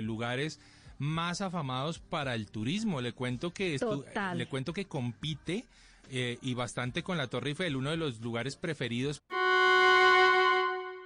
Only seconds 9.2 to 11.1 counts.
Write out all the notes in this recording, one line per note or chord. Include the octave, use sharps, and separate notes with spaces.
F#4 C6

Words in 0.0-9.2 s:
lugares más afamados para el turismo. Le cuento que estu- le cuento que compite eh, y bastante con la Torre Eiffel. Uno de los lugares preferidos